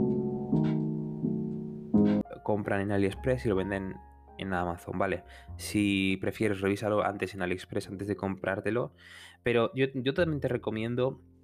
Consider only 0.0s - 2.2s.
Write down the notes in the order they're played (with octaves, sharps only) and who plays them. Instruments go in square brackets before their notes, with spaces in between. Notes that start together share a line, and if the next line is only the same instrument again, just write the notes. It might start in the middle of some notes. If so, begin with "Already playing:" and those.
Already playing: [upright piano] C#2 B2 F#3 A3
D#3 F#3 A3
D#3 F#3 A3
G#2 E3 G#3 C4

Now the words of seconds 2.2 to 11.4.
compran en AliExpress y lo venden en Amazon, ¿vale? Si prefieres, revísalo antes en AliExpress antes de comprártelo. Pero yo, yo también te recomiendo